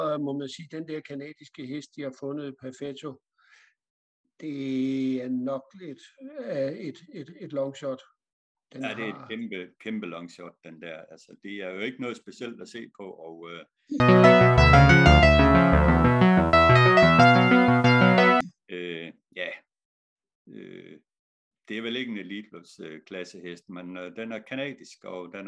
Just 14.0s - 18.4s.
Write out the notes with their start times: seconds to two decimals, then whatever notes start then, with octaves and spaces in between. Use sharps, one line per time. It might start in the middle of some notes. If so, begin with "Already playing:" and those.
Already playing: B2 D#5
14.08 F#3
14.24 B3 E5
14.41 B2
14.57 D2 E5
14.73 C#3 F5
14.89 F3 F#5
15.06 D2 F5
15.22 D2 E5
15.39 C#3
15.55 F3
15.72 D2
15.88 E2
16.04 B2
16.21 F#3
16.37 E2
16.53 E2 E5
16.69 B2
16.75 D#5
16.86 F#3
16.97 E5
17.03 E2
17.19 B2 F5
17.35 F#3
17.51 B3
17.68 B2
17.84 B2 F5
18.01 F#3
18.18 B3 E5